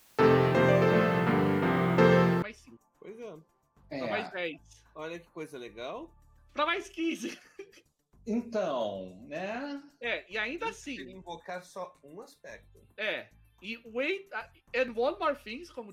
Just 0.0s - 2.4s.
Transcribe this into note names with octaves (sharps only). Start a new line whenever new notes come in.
F2 C3 D#3 A3 A4
F2 C3 F3 A#3 C5
D5
A4 C5
C2 A#2 F3 A3
G2 D3 G3 A#3
C2 C3 F3
F2 C3 F3 A#3 A4 C5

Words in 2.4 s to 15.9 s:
mais 5. Pois é. é. Pra mais 10. Olha que coisa legal. Pra mais 15. Então, né? É, e ainda assim. Ele invocar só um aspecto. É. E wait. And one more thing, como